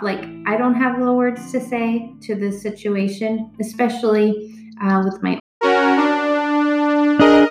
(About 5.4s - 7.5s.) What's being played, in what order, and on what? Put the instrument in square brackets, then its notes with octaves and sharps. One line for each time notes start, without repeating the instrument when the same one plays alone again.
[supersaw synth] C#4 F#4 A#4
D4
[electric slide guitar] D4 G#4 [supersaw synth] A#4 D#5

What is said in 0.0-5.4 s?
Like, I don't have the words to say to this situation, especially uh, with my